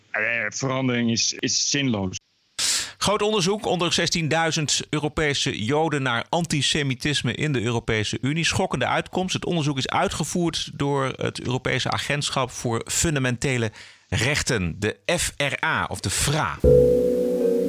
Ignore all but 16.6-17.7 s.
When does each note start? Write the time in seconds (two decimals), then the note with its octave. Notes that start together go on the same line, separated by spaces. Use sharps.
16.64 C#2 F#3 B3 C#4 A4 B4 C5
17.40 A#4 C#5